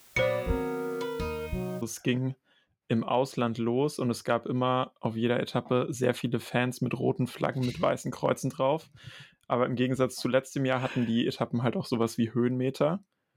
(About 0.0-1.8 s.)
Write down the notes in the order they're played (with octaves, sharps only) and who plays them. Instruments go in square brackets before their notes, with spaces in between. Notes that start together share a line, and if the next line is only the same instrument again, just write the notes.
[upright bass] A#2 [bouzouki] F#3 A#3 B3 [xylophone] C5 C#7 [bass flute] D5
[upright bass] D#3 C4 [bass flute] A#4
[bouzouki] B4
[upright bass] D#2 [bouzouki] D#4
[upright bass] C3 [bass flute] F#3